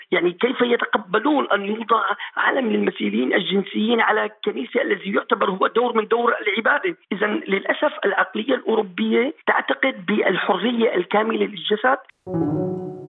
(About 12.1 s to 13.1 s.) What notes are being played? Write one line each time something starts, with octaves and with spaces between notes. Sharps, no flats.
F#3
E3
D3
D#3
F#3